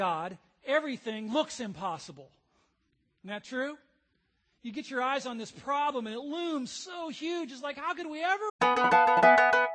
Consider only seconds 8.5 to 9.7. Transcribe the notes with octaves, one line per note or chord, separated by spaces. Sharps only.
B3 G#5 B5
B3
B5
B3 F5 A5
B3
A5
B3 E5 G#5
B3
B3